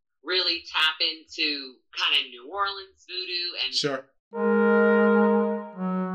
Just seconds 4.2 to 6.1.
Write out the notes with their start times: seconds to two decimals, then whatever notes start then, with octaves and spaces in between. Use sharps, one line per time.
4.34 G#3 A#4
5.75 F#3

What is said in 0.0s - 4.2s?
really tap into kind of New Orleans voodoo and sure.